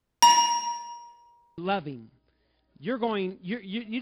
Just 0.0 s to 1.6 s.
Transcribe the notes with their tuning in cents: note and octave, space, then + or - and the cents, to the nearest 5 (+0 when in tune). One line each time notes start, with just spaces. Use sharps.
A#5 +30